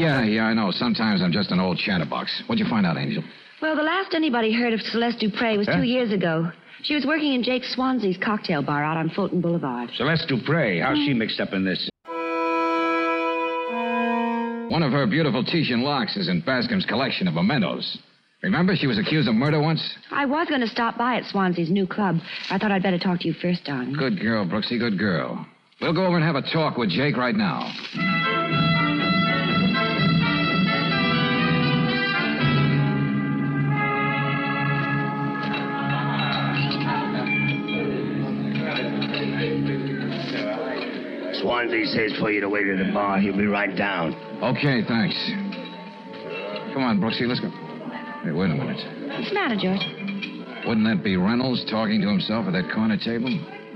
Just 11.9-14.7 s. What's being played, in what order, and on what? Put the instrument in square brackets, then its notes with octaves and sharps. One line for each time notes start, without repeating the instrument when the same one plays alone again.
[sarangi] E4 [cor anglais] B4
[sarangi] A#3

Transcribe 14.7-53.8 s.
One of her beautiful Titian locks is in Bascom's collection of mementos. Remember, she was accused of murder once? I was going to stop by at Swansea's new club. I thought I'd better talk to you first, darling. Good girl, Brooksy, good girl. We'll go over and have a talk with Jake right now. Swansea says for you to wait at the bar. He'll be right down. Okay, thanks. Come on, Brooksy, let's go. Hey, wait a minute. What's the matter, George? Wouldn't that be Reynolds talking to himself at that corner table?